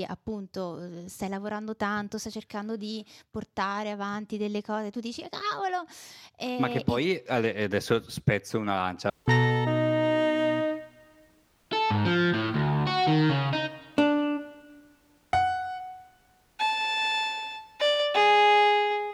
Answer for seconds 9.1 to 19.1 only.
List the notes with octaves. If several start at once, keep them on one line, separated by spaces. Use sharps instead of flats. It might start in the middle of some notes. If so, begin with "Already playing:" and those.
B2 A4 A#5 A#6
D#4
A4
G#2
F3
A2
D2
F#4
D#3
C#3
D#4
D4
F#5
A5
D5
G#4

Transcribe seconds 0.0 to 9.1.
appunto eh, stai lavorando tanto, stai cercando di portare avanti delle cose, tu dici cavolo. E- Ma che poi ade- adesso spezzo una lancia